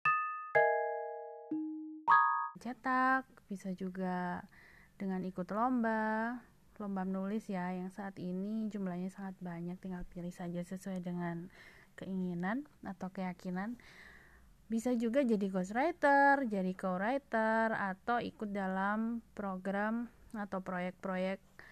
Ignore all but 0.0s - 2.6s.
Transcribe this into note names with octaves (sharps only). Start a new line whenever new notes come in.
D#6 A6 E7
A#4 D#5 E5 G#5 G#6 C7
D#4
A#5 B5 C#6 D#6 G#6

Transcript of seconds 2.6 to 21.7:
cetak bisa juga dengan ikut lomba lomba menulis ya yang saat ini jumlahnya sangat banyak tinggal pilih saja sesuai dengan keinginan atau keyakinan bisa juga jadi ghostwriter, jadi co-writer atau ikut dalam program atau proyek-proyek